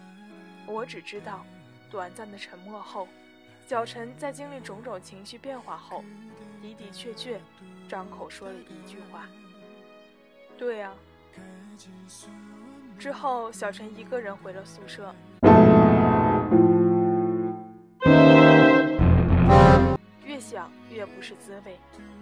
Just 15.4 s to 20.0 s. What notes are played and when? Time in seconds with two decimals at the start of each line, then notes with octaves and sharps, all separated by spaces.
15.43 A#1 F2 G#2 B2 A3 A5
16.51 A2 F3
18.06 D#2 D#3 C#4 D#4 B4 C5 E5
18.99 E1 F2
19.28 E1 F2
19.48 C#3 G3 C4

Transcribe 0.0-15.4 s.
我只知道，短暂的沉默后，小陈在经历种种情绪变化后，的的确确张口说了一句话：“对呀。”之后，小陈一个人回了宿舍，